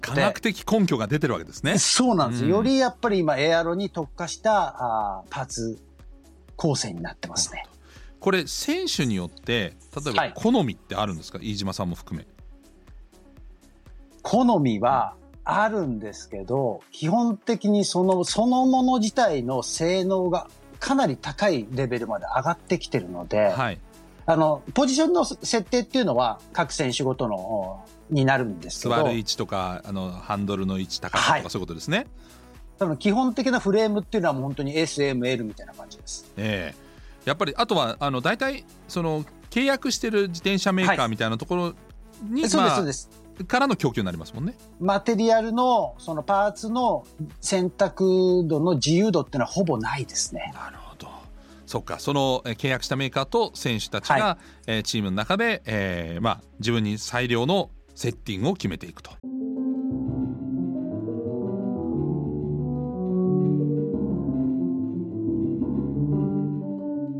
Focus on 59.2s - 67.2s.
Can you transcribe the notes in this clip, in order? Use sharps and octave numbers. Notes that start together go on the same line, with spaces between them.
C4
A3
C4
C4
C2
C2
C2
C3
F3
D#4
A2
A#3
B2
G3
B3
E2
D2
F3
D2
D2
B3
B3
F#3
F#3
D3
D3
A#3
G3
C#2
F3
C3
C3
F3
A2
F3
A2
C#2
C#2
C#2
C#2
D3
G3
D3
G3
D4
D4
C#3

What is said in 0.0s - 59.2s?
科学的根拠が出てるわけですね。そうなんです。うん、よりやっぱり今エアロに特化したあパーツ構成になってますね。これ選手によって例えば好みってあるんですか、はい、飯島さんも含め。好みはあるんですけど基本的にそのそのもの自体の性能がかなり高いレベルまで上がってきてるので、はい、あのポジションの設定っていうのは各選手ごとのになるんですけど座る位置とかあのハンドルの位置高さとか、そういうことですね。多分基本的なフレームっていうのはもう本当に SML みたいな感じです。ええやっぱりあとはあの大体その契約してる自転車メーカーみたいなところに、はい、そうですそうですからの供給になりますもんね。マテリアルのそのパーツの選択度の自由度っていうのはほぼないですね。なるほど。そっかその契約したメーカーと選手たちが、はい、えー、チームの中で、えーまあ、自分に最良のセッティングを決めていくと。